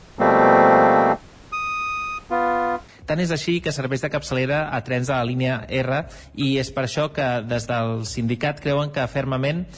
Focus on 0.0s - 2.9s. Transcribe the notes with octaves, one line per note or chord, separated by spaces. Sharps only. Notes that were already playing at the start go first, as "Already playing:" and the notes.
B2 F3 G3 A3 A#3 C4
D#6
B3 F4